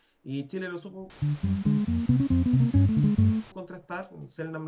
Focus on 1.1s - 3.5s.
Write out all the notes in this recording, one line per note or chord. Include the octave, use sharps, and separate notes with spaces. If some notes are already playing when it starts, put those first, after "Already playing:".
D3
F#2 G3
D3 G#3
F2 A#3
C3 B3
C#4
F2 C4
B3
C3
A#3
G2 C#4
A3
D3
G#3
G2 A3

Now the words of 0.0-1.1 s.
Y Chile lo supo